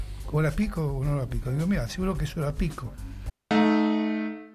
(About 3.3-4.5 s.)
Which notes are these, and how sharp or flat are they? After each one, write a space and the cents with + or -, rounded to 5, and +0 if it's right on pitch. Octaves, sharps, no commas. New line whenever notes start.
A3 -20 D#4 +0 F5 +35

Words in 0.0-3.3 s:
hora pico o no hora pico? Digo, mira, seguro que es hora pico.